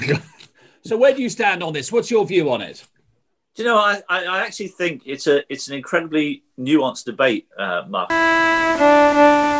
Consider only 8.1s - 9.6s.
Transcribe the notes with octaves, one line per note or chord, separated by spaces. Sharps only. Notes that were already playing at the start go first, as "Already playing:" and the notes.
Already playing: E4
D4
D4